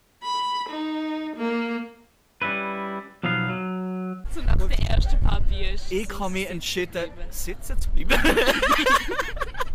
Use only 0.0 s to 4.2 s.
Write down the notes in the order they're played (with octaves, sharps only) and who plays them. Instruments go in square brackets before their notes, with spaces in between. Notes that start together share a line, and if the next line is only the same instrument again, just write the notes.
[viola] B5
D#4
A#3
[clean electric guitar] G3 C#4 E4 B4
B1 F3 F#3 B3 F5
F#3